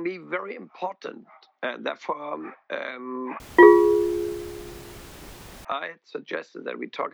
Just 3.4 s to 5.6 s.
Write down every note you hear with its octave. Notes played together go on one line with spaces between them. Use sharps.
F4 G#4